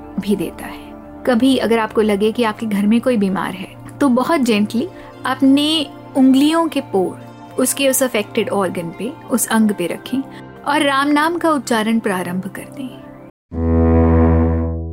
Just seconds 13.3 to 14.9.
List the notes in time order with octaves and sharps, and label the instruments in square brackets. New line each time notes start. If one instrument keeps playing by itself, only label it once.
[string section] E2